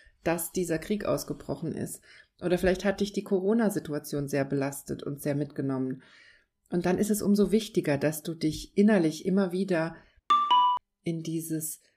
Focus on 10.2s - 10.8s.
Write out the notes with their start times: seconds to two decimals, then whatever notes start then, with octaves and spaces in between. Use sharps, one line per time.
10.30 D6
10.51 B5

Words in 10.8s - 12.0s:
in dieses